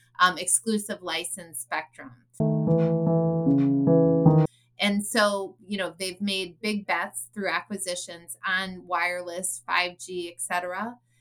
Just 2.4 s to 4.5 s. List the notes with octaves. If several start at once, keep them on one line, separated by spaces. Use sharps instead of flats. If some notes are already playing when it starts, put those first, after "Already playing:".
Already playing: D#3 A3
E3
E3
C#3
E3
D#3